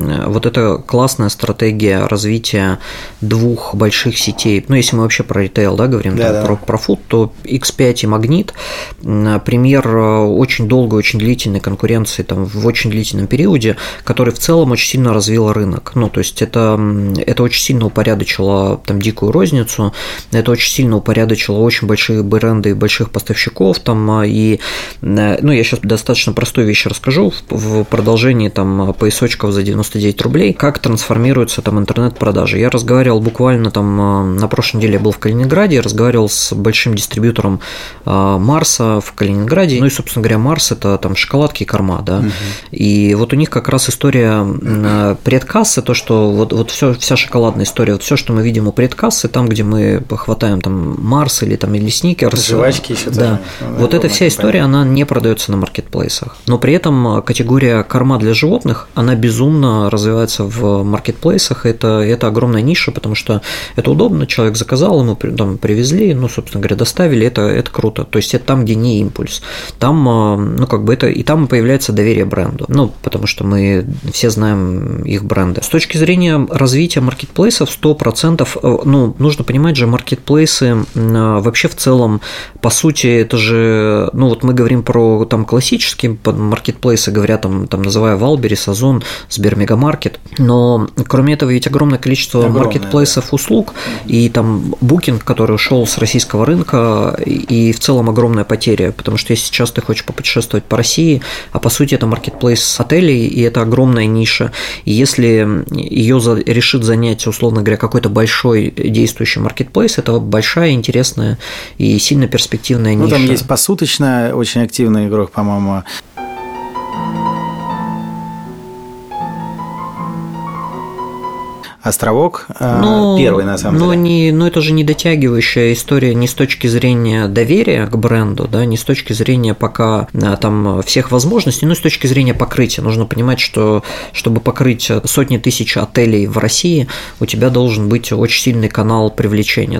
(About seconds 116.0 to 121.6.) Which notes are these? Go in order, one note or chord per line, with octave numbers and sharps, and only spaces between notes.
B2 G5
A5
A#5
B5
A2 E3 A#5
B5
A#5
B5
A#5
A#5
A2 E3 A5
B2
G#5
A2 E3 A5
A#5
B5
C6
A2 E3 C6
A#5
C#6
C6
B5
B2 A#5
B5
B5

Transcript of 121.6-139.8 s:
Островок, э, ну, первый на самом но деле. Не, но это же не дотягивающая история не с точки зрения доверия к бренду, да, не с точки зрения пока э, там всех возможностей, но с точки зрения покрытия. Нужно понимать, что чтобы покрыть сотни тысяч отелей в России, у тебя должен быть очень сильный канал привлечения.